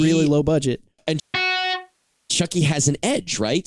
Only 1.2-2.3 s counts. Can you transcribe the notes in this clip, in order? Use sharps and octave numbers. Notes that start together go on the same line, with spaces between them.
F#4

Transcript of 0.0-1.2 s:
really low budget. And